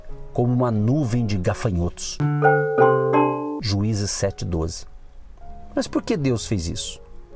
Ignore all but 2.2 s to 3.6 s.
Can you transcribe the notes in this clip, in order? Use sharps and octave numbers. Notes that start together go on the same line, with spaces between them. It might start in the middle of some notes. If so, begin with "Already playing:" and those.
Already playing: D3
A4 C5 G5
C3 A4 C5 G5 C6
D4 G4 D5 A5 C6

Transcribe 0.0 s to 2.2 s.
como uma nuvem de gafanhotos.